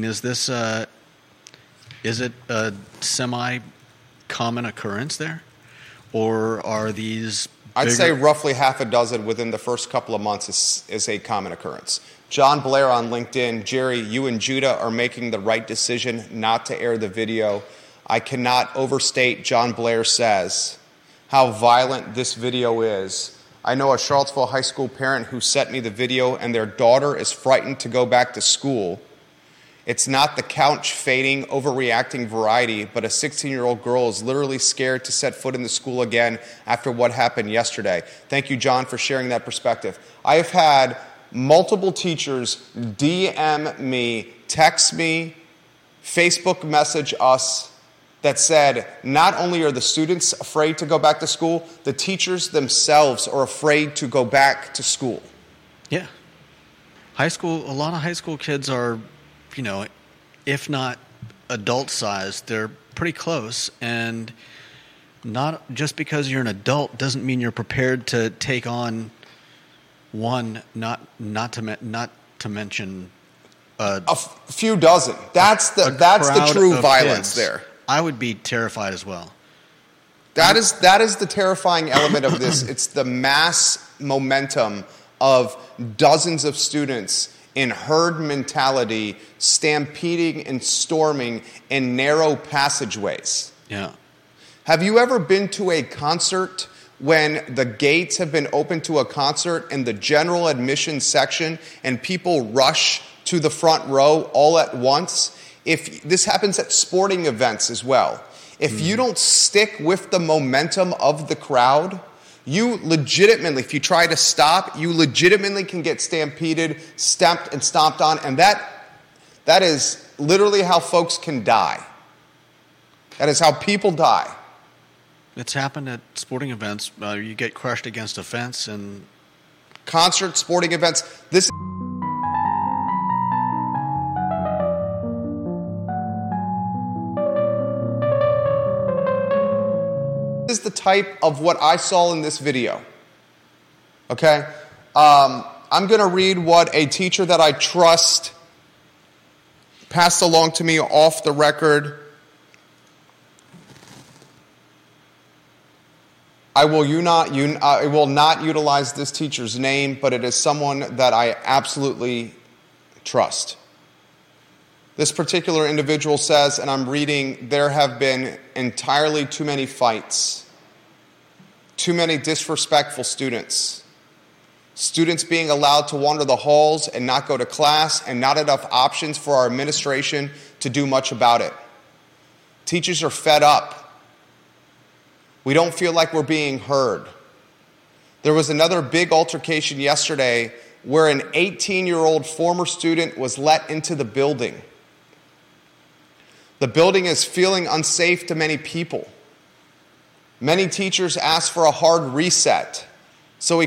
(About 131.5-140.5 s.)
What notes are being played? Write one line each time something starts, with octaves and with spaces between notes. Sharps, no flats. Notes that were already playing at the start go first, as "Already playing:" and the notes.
Already playing: F#2 D#3 C6
F#3
B3
D#3 B5
F#2 G#5
A5
G3 A#5
C4
F#3 B5
B2 A#5
B3 A5
D#4
C#3 G#5
F2
F#3 F#5
E5
F2
D#5
F3 D5
G#2
A#3
D4
F3
G#2
A3 F#5
G#2
F#3 G#5
A#2
B3
E4
G3 D5
C#5
A#2 D5
C4
A#2
C3 D5
C#5
F2 D5
D#3 C#5
G3
F3 C5
C#5
A2 C5
G#3 C#5
A2
E3
C#3
G#3